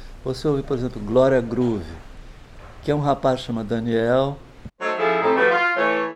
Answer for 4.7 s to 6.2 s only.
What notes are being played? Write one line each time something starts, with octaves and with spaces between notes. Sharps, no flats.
F#3 A3 D#4 A4 C5
F3 C#4 E4 G#4 A4 E5
A2 C3 C4 D#4 A4
F3 G3 A3 F#4 B4
F4
E3 A3 C#5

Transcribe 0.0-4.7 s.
Você ouve, por exemplo, Glória Groove, que é um rapaz chamado Daniel,